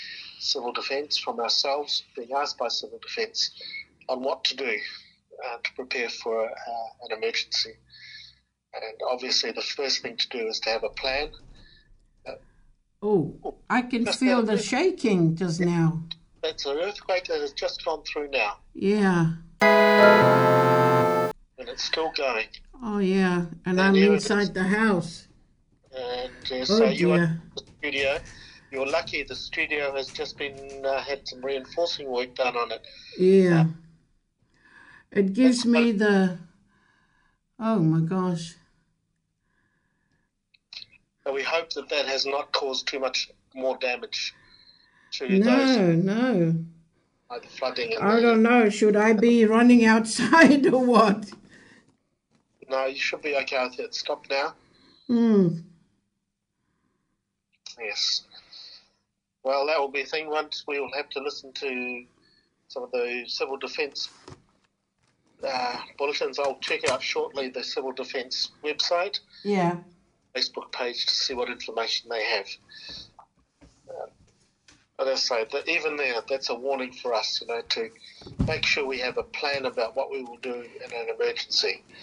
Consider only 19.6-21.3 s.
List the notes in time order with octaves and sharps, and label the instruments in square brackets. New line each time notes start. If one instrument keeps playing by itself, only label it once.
[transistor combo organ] G#3 B4 [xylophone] E5 G#5 C7
[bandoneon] B2 F3 A4 [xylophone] D#5 F6
[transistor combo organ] C3